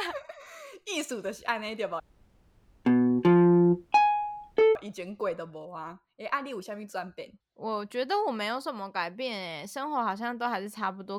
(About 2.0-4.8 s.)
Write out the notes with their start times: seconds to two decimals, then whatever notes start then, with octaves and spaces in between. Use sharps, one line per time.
2.86 B2
3.25 F3
3.94 G#5
4.58 A4